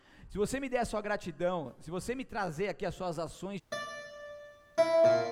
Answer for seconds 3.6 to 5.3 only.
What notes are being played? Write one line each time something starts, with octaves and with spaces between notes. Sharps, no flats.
D5
E4
A#2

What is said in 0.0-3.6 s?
se você me der a sua gratidão, se você me trazer aqui as suas ações